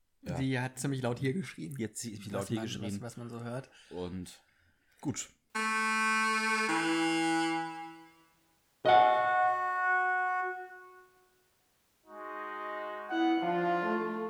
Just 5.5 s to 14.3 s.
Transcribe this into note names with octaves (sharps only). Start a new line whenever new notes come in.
A3
E3
F#4 D#5 F#5
G#3 D#4 F#4
B3 E4 F#5
F3 D4 F4
A3